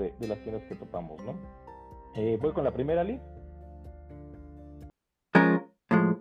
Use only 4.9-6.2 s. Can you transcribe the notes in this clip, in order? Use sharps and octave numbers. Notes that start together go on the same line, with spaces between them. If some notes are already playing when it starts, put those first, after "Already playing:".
F3 G#3 C#4 F4 A#4
A2 F3 G#3